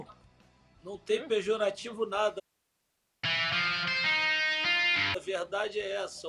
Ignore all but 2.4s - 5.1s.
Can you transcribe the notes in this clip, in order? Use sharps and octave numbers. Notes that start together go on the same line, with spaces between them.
E3
F3
C5
D#4
F4
G2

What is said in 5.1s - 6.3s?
A verdade é essa.